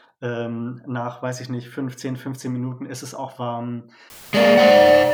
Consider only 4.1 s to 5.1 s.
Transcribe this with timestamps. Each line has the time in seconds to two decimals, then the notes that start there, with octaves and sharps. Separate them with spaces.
4.34 G#3 A#3 D5
4.57 C5 F#5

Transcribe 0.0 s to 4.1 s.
Ähm, nach, weiß ich nicht, 15, 15 Minuten ist es auch warm.